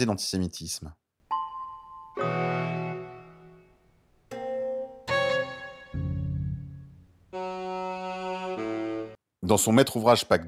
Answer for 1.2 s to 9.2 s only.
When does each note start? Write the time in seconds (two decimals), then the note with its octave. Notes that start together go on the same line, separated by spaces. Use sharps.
1.31 A5 C6
2.17 B2 E3 F#4 G#4 C#5 D#6
4.31 A#3 C4
5.08 C3 F3 C#5
5.93 G#1 F2 C#3
7.33 F#3
8.57 A2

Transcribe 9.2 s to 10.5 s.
Dans son maître ouvrage Pâques